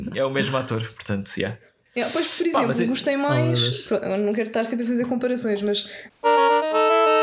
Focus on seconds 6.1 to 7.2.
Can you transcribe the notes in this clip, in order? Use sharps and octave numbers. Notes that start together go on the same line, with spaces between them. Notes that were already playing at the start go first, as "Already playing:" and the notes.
D4 A#4
C#4
D4
D#4
D#4 A4
E4
D#4